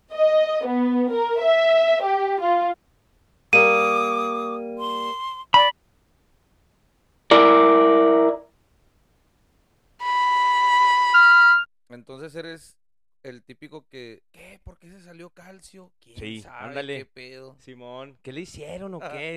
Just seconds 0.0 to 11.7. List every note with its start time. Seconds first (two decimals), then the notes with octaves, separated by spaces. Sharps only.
0.12 D#5
0.66 B3
1.12 A#4
1.41 E5
2.02 G4
2.41 F4
3.53 G3 A#3 D6 D#6 D#7
4.77 C6
5.54 D5 B5
7.31 E4 A#4 D5
10.03 B5
11.14 F6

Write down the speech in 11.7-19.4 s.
Entonces eres el típico que, ¿qué? ¿Por qué se salió calcio? ¿Quién Sí, sabe ándale. qué pedo? Simón, ¿qué le hicieron o Ah. qué?